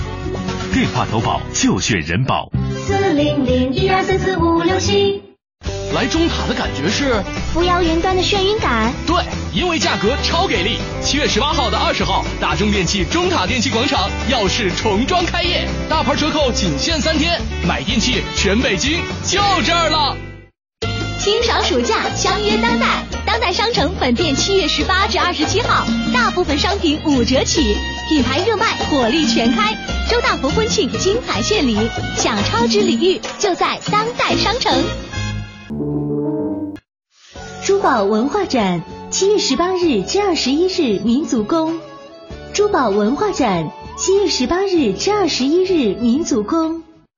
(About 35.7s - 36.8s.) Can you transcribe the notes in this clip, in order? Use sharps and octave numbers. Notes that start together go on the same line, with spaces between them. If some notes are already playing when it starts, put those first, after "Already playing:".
Already playing: D2
D3
D3
A3
D#4
G2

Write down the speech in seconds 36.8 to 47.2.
珠宝文化展，七月十八日至二十一日，民族宫。珠宝文化展，七月十八日至二十一日，民族宫。